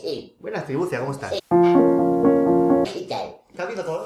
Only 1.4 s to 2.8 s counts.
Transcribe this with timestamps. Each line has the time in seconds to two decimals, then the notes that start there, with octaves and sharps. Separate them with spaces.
1.51 F3
1.75 A#3 C#4
1.99 F3
2.23 A#3 C#4
2.46 F3
2.70 C#4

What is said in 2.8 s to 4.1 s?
¿Qué tal? ¿Estás viendo todo?